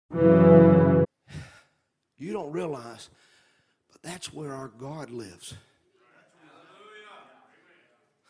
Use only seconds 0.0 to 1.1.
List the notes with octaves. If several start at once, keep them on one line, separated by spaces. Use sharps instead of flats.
F#2 C#3 E3